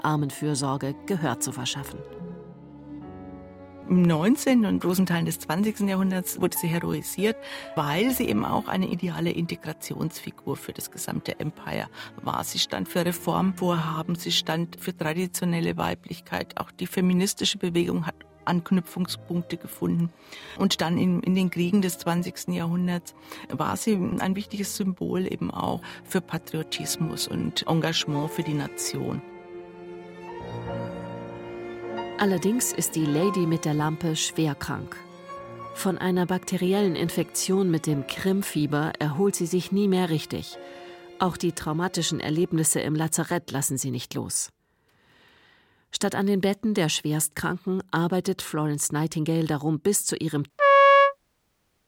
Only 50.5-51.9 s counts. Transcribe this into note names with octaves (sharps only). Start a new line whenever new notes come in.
C#5